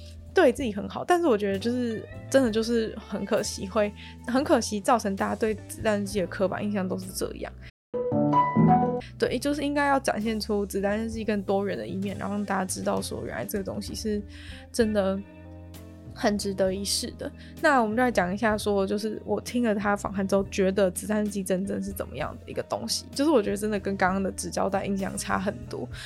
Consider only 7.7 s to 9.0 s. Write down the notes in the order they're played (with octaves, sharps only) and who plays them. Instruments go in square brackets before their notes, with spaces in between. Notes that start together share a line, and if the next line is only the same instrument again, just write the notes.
[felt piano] B4
D3
B5
E1
F#5
B4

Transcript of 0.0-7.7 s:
对自己很好。但是，我觉得就是真的就是很可惜，会很可惜造成大家对子弹日记的刻板印象都是这样。